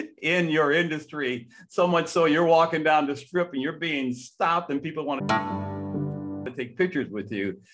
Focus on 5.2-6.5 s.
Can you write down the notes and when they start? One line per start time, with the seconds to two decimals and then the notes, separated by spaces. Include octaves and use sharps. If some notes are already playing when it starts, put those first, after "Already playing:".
Already playing: G2 D3 G3
5.29 A2
5.50 G2
5.94 D3 G3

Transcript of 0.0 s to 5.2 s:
in your industry. So much so you're walking down the strip and you're being stopped and people want